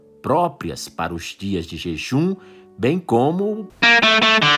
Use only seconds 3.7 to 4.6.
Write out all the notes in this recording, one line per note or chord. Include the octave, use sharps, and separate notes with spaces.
A#3
A3
A3
D3